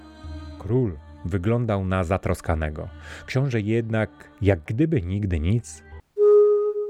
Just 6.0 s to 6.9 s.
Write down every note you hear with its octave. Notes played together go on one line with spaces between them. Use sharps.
G#4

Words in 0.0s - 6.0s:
Król wyglądał na zatroskanego. Książę jednak, jak gdyby nigdy nic,